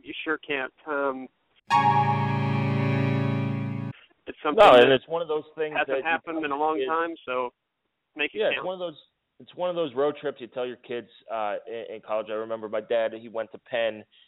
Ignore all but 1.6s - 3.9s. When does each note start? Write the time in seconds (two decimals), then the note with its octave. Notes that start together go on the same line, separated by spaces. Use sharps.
1.70 A2 C#3 G3 G#5 A#5 C#6